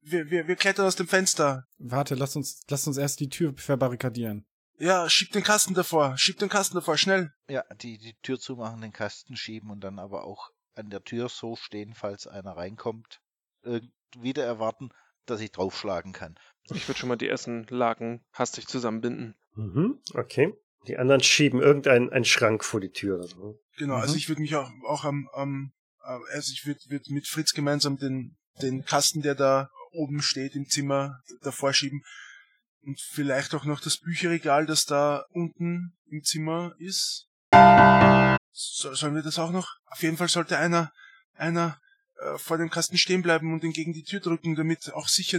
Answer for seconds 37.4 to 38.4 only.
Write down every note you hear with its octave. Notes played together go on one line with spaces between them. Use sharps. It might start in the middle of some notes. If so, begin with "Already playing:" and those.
C2 F5 A5
C2
C2